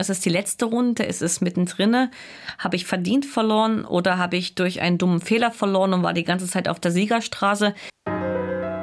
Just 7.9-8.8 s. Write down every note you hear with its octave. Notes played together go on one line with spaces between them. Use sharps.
F#2 D#3 D#5
C5
B4
C5
E5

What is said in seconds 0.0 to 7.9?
Ist es die letzte Runde? Ist es mittendrin? Habe ich verdient verloren oder habe ich durch einen dummen Fehler verloren und war die ganze Zeit auf der Siegerstraße?